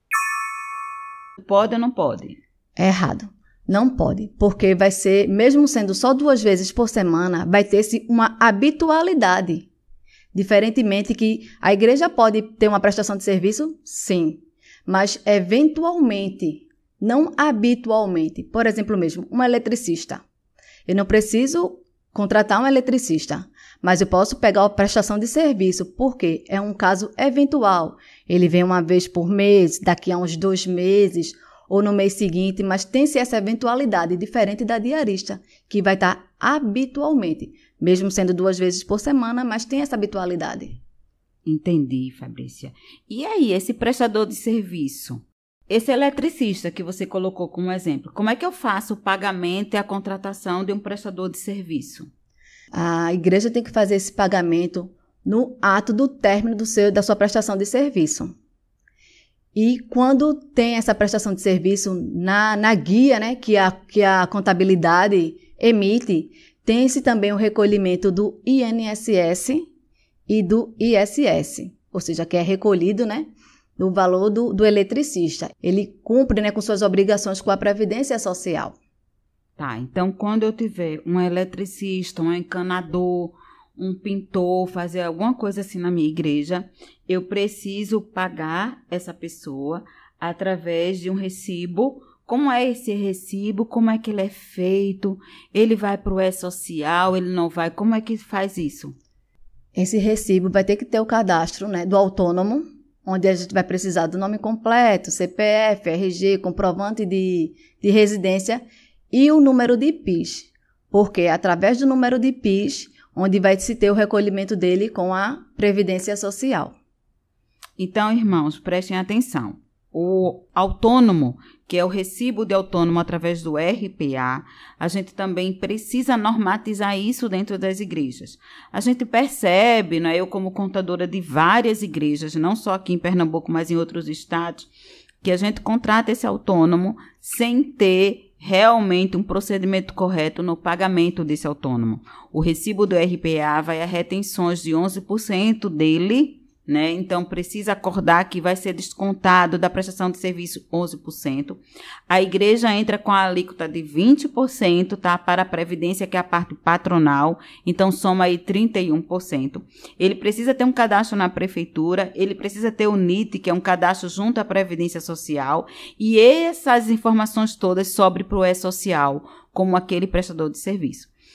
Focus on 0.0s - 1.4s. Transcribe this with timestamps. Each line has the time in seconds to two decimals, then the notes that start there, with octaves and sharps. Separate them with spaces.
0.11 C#6 D6 E6 A6 C#7 D#7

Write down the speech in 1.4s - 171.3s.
Pode ou não pode? É errado. Não pode, porque vai ser, mesmo sendo só duas vezes por semana, vai ter-se uma habitualidade. Diferentemente que a igreja pode ter uma prestação de serviço, sim, mas eventualmente não habitualmente. Por exemplo, mesmo, um eletricista. Eu não preciso contratar um eletricista, mas eu posso pegar a prestação de serviço, porque é um caso eventual. Ele vem uma vez por mês, daqui a uns dois meses, ou no mês seguinte, mas tem-se essa eventualidade diferente da diarista, que vai estar habitualmente, mesmo sendo duas vezes por semana, mas tem essa habitualidade. Entendi, Fabrícia. E aí, esse prestador de serviço? Esse eletricista que você colocou como exemplo, como é que eu faço o pagamento e a contratação de um prestador de serviço? A igreja tem que fazer esse pagamento no ato do término do seu, da sua prestação de serviço. E quando tem essa prestação de serviço na, na guia né, que, a, que a contabilidade emite, tem-se também o recolhimento do INSS e do ISS, ou seja, que é recolhido né, do valor do, do eletricista. Ele cumpre né, com suas obrigações com a Previdência Social. Tá, então quando eu tiver um eletricista, um encanador, um pintor, fazer alguma coisa assim na minha igreja, eu preciso pagar essa pessoa através de um recibo. Como é esse recibo? Como é que ele é feito? Ele vai para o E-Social? Ele não vai? Como é que faz isso? Esse recibo vai ter que ter o cadastro né, do autônomo, onde a gente vai precisar do nome completo, CPF, RG, comprovante de, de residência e o número de PIS. Porque através do número de PIS, onde vai se ter o recolhimento dele com a Previdência Social. Então, irmãos, prestem atenção. O autônomo, que é o recibo de autônomo através do RPA, a gente também precisa normatizar isso dentro das igrejas. A gente percebe, né, eu como contadora de várias igrejas, não só aqui em Pernambuco, mas em outros estados, que a gente contrata esse autônomo sem ter realmente um procedimento correto no pagamento desse autônomo. O recibo do RPA vai a retenções de 11% dele né? Então precisa acordar que vai ser descontado da prestação de serviço 11%. A igreja entra com a alíquota de 20%, tá? Para a previdência, que é a parte patronal, então soma aí 31%. Ele precisa ter um cadastro na prefeitura, ele precisa ter o NIT, que é um cadastro junto à previdência social, e essas informações todas sobem para o E-social, como aquele prestador de serviço.